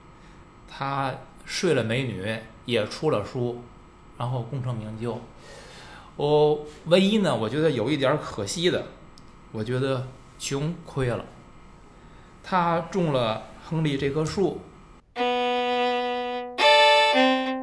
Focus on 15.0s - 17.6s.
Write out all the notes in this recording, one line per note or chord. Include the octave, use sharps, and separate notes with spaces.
B3
A4 D5
C4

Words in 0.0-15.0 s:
他睡了美女，也出了书，然后功成名就。我唯一呢，我觉得有一点可惜的，我觉得穷亏了。他种了亨利这棵树，